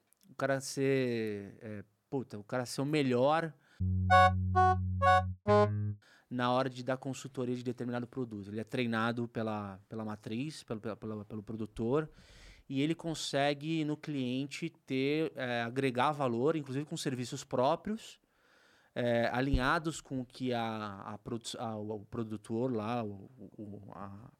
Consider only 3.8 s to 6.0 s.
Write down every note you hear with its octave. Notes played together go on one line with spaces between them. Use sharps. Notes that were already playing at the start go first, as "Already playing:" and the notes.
Already playing: F#2
C#5 F#5
F#4
C#5 F#5
G#2 G#3